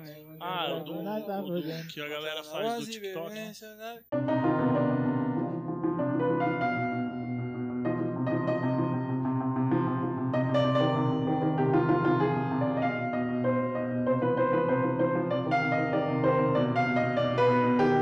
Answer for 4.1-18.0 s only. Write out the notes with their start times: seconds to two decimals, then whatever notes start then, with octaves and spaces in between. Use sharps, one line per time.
4.12 C3 D4
4.28 C3 D#4
4.44 D#3 F4
4.59 C3 B3
4.74 C3 D4
4.90 C3
5.05 C3
5.21 C3
5.37 F3
5.52 F3
5.68 F3
5.84 F3
5.98 C3 D4
6.14 F3
6.19 B4
6.30 F3
6.40 F5
6.46 F3
6.61 B2 F5
6.76 B2
6.92 B2
7.08 B2
7.23 B2
7.38 B2
7.54 B2
7.70 B2
7.85 F3 D#5
8.00 F3
8.16 C3
8.27 D#5
8.31 F3
8.47 F3 D#5
8.63 C3
8.78 F3
8.94 C3
9.09 C3
9.25 C3
9.40 C3
9.56 C3
9.71 F3
9.87 C3
10.03 F3
10.18 C3
10.33 C3 D#5
10.49 C3
10.54 D5
10.64 C3
10.75 D5
10.80 D#3
10.96 C3
11.11 C3
11.27 D#3
11.42 D#3
11.58 C3 G4
11.73 F3 F4
11.89 F3 F4
12.04 C3 F4
12.20 F3 G#4
12.35 C3
12.51 C3
12.61 D5
12.67 C3
12.77 D#5
12.82 B2 F5
12.98 B2
13.13 B2 D#5
13.28 B2
13.44 B2 C5
13.60 B2
13.75 B2 D#5
13.91 B2
14.06 C3 C5
14.22 F3 B4
14.37 F3 C5
14.53 F3 B4
14.68 C3 C5
14.84 F3
14.99 F3 C5
15.15 F3
15.31 C3 D5
15.46 D#3
15.51 F5
15.62 C3
15.72 D#5
15.77 D#3
15.93 D#3 D5
16.08 C3
16.24 D#3 C5
16.39 C3
16.55 B2 D5
16.70 B2
16.76 F5
16.86 B2
16.96 D#5
17.01 B2
17.17 B2 D5
17.33 B2
17.38 B4
17.48 B2
17.63 B2
17.79 D#3 G4